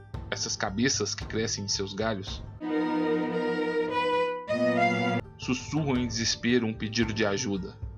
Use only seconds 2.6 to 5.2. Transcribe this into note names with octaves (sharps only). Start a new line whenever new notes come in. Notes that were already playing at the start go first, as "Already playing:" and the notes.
Already playing: F3 B3 D#4
A#4
A#4
B4
A#2 F#3 B3 D#5
F5